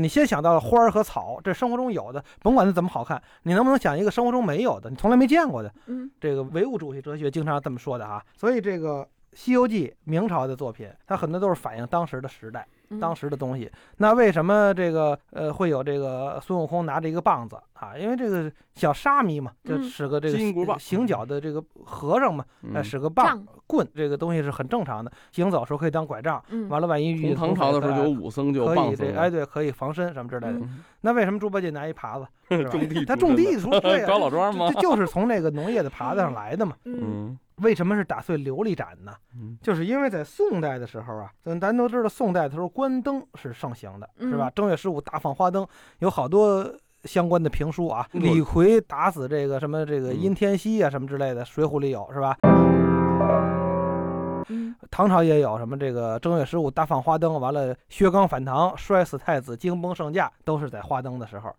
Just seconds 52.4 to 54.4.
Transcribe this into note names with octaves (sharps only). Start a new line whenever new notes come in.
F2 C3 E3 G#3 C5 D5
D5
C#5 D#5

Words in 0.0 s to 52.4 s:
你先想到了花儿和草，这生活中有的，甭管它怎么好看，你能不能想一个生活中没有的，你从来没见过的？嗯这个唯物主义哲学经常这么说的啊。所以这个《西游记》明朝的作品，它很多都是反映当时的时代、嗯当时的东西。那为什么这个呃会有这个孙悟空拿着一个棒子啊？因为这个小沙弥嘛，就嗯使个这个行脚的这个和尚嘛，哎，嗯使个棒棍，这个东西是很正常的。行走时候可以当拐杖，嗯完了万一遇从唐朝的时候就有武僧，就有可以这哎对，可以防身什么之类的。嗯那为什么猪八戒拿一耙子？种地他种出身的地出对啊 高老庄吗这？就是从那个农业的耙子上来的嘛。嗯嗯为什么是打碎琉璃盏呢？嗯就是因为在宋代的时候啊，咱咱都知道宋代的时候关灯是盛行的，是吧？正月十五大放花灯，有好多。相关的评书啊，嗯李逵打死这个什么这个嗯殷天锡啊什么之类的，《水浒》里有是吧？